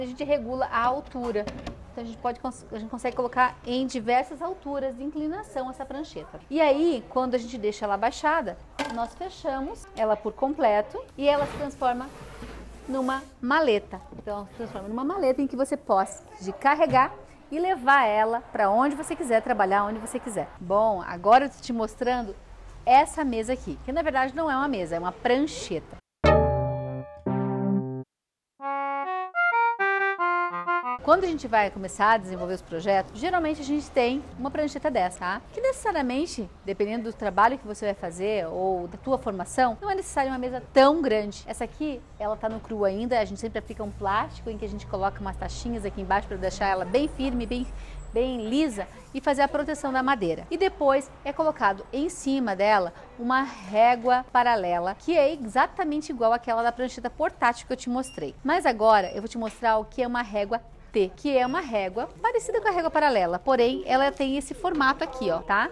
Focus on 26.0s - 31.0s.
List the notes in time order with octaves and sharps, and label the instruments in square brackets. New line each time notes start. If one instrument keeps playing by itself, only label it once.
[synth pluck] D#2 A4 D#5 [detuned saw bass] C3 [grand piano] D5 G#5
[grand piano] C3 [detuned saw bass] G3
[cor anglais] C#4
F#4
F5
A#4
G4
G4
F4
F3
F4
B3